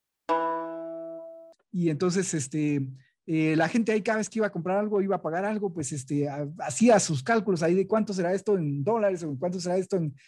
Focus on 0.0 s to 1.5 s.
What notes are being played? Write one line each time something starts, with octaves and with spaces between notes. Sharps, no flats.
E3